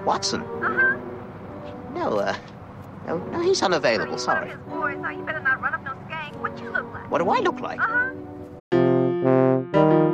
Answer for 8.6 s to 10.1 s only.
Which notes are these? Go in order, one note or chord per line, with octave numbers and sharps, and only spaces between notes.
C3 F3
C3
D#3 G3
F3